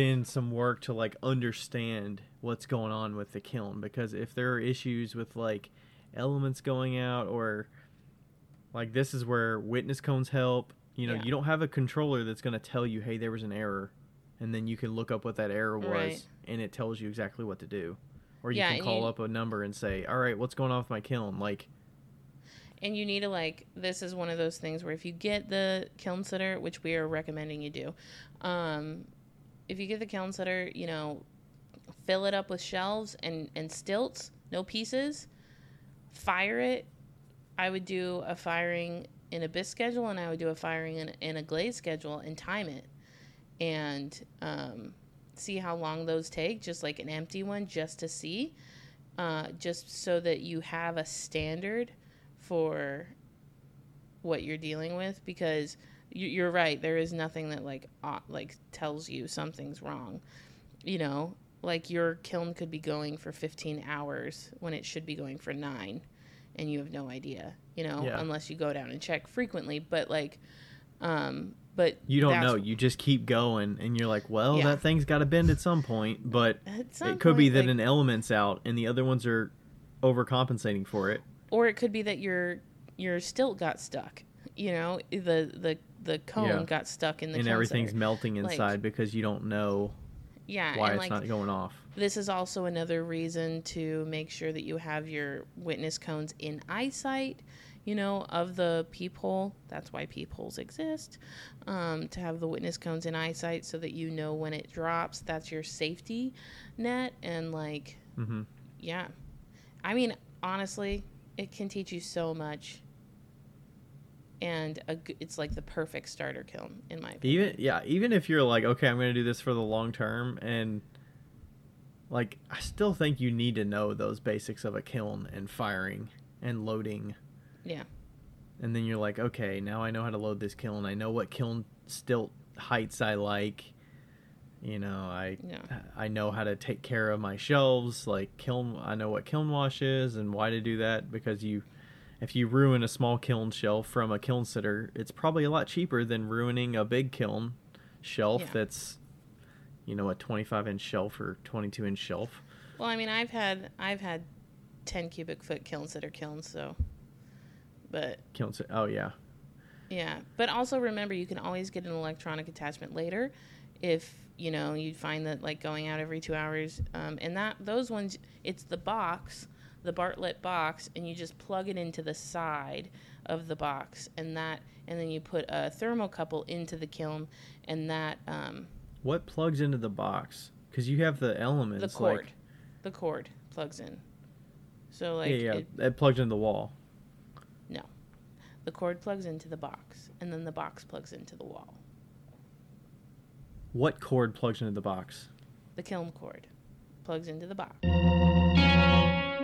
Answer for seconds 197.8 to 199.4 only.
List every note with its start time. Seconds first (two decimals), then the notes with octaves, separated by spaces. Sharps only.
197.83 E2 F3 A#5
198.57 C#4